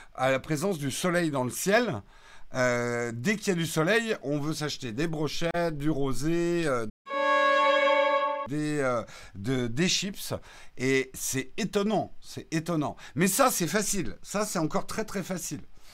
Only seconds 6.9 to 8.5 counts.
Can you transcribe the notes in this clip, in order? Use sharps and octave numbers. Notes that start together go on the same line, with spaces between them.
D4 C#5